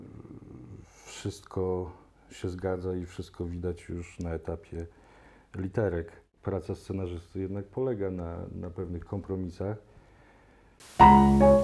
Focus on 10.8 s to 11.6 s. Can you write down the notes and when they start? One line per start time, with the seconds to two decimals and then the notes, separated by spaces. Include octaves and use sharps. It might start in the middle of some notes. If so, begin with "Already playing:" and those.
11.00 C#2 F#5 A#5 B5
11.41 C#5 G#5